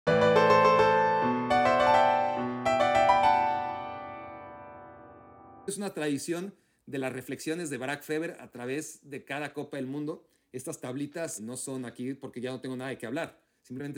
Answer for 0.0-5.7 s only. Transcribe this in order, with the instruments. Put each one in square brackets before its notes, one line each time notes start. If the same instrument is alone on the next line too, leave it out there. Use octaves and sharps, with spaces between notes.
[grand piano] A2 E3 B4 D5
B4 D5
A4 C5
A4 C5
A4 C5
A4 C5
B2
D5 F#5
C5 E5
D5 F#5
A5
E5 G5
B2
E5 G5
D5 F#5
E5 G5
G5 B5
F#5 A5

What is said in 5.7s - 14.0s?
es una tradición de las reflexiones de Barack Feber a través de cada Copa del Mundo. Estas tablitas no son aquí porque ya no tengo nada de qué hablar, simplemente